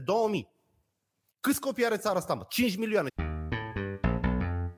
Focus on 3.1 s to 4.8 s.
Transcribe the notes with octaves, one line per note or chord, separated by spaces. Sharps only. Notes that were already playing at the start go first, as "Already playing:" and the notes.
D#2
A2
G2
A#1
B1
F2